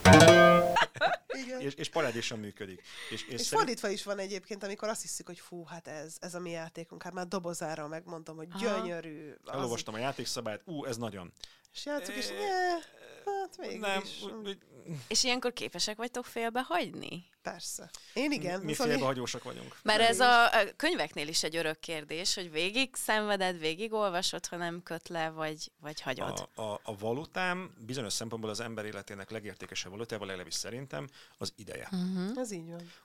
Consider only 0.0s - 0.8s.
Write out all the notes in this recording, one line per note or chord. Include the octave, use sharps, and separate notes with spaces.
F#2
D#3
E3
F3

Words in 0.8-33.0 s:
Igen. és, és parádésan működik. És, és, És szerint- fordítva is van egyébként, amikor azt hiszük, hogy fú, hát ez, ez a mi játékunk, hát már dobozára megmondom, hogy gyönyörű. Az, elolvastam a játékszabályt, ú, ez nagyon. és játszunk, és ne, hát végül Nem, És ilyenkor képesek vagytok félbe hagyni? Persze. Én igen. mi Zoli- félbehagyósak vagyunk. Mert ez a, a könyveknél is egy örök kérdés, hogy végig szenveded, végig olvasod, ha nem köt le, vagy, vagy hagyod. A, a, a valutám bizonyos szempontból az ember életének legértékesebb valutával, legalábbis szerintem, az ideje. Uh-huh. Ez így van.